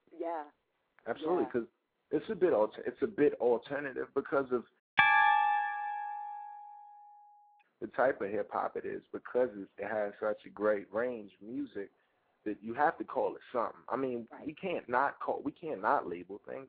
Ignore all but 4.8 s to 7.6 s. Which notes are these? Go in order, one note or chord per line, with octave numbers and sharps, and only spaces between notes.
G#5 A5 D6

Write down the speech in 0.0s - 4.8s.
Yeah. Absolutely, because yeah. it's a bit alter- it's a bit alternative because of